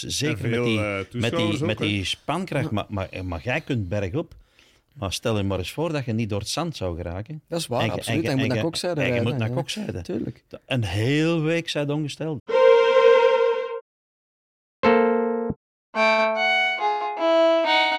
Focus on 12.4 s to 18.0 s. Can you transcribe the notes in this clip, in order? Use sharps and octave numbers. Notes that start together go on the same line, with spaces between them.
A#4 C5
A#3 A4 C5
A3 G5
F#5
F4 G#4
E4
D#4 F#5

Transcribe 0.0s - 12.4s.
zeker veel, met, die, uh, met, die, ook, met die spankracht. Maar, maar, maar jij kunt bergop. Maar stel je maar eens voor dat je niet door het zand zou geraken. Dat is waar, en, absoluut. En, en, je moet naar kokzijde En je moet naar kokzijde. Tuurlijk. Een heel week zijn ongesteld.